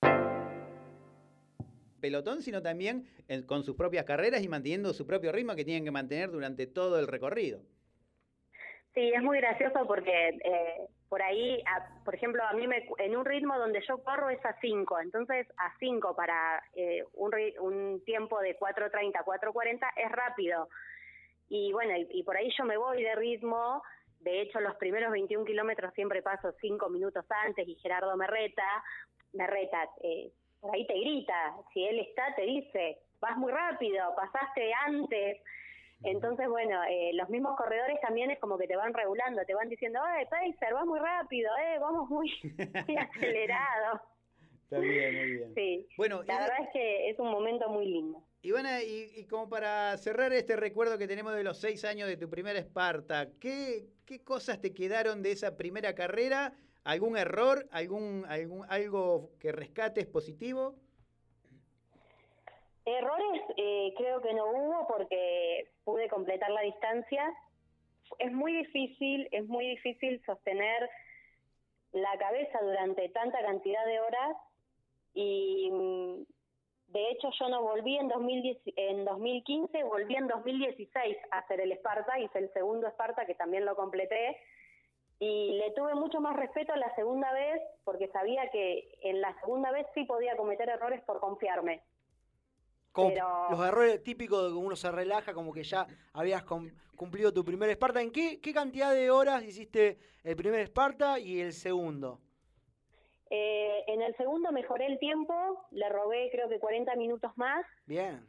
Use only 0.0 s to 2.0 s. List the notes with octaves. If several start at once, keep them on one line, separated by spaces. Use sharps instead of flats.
G1 G2 C4 F4 C5 E5